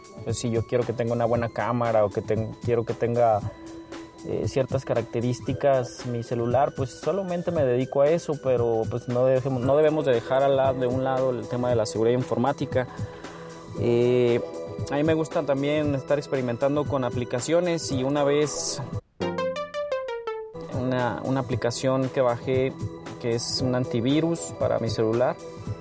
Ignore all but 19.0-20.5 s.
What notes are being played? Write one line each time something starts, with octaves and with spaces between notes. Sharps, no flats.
G2 F3 C4 A#4
C5
D5
D5
C5
A#4
A4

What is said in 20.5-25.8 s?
una, aplicación que bajé que es un antivirus para mi celular,